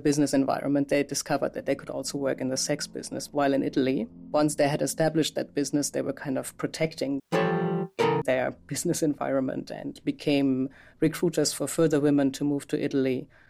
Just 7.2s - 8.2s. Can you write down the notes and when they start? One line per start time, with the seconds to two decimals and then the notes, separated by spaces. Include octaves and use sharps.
7.32 E3 F3 G3 A4 C#5
7.99 C#3 E3 F3 A4 A#4 D5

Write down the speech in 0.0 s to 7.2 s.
business environment, they discovered that they could also work in the sex business. While in Italy, once they had established that business, they were kind of protecting